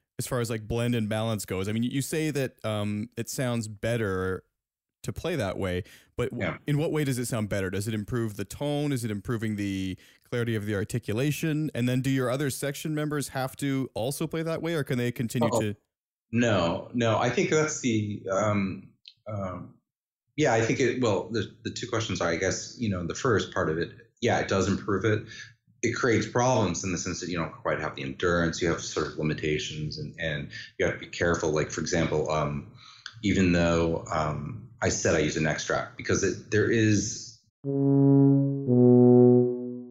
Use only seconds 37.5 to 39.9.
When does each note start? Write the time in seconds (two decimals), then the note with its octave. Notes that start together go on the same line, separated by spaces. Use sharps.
37.65 C#3
38.68 B2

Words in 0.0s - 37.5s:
as far as like blend and balance goes? I mean, you say that um, it sounds better to play that way. But yeah. in what way does it sound better? Does it improve the tone? Is it improving the clarity of the articulation? And then do your other section members have to also play that way, or can they continue oh, to? No, no. I think that's the. Um, um, yeah, I think it. Well, the the two questions are, I guess, you know, the first part of it. Yeah, it does improve it. It creates problems in the sense that you don't quite have the endurance. You have sort of limitations, and and you have to be careful. Like for example, um, even though um, I said I use an extract because it, there is